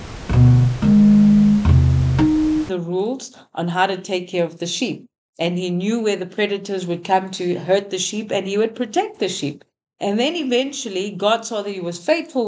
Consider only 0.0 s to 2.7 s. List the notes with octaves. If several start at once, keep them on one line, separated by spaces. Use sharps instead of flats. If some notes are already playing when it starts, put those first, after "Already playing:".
D2 B2
D#3 G#3
E2 C3
D#4